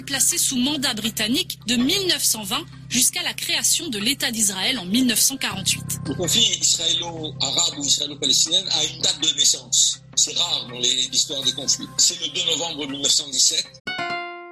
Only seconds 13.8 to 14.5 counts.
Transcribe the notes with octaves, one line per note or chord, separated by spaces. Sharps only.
F#5
F4
F5